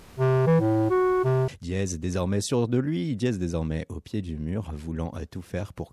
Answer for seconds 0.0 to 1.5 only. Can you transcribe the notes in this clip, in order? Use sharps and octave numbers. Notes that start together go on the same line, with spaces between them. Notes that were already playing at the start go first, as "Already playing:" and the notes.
C3
E3
A2
F#4
C3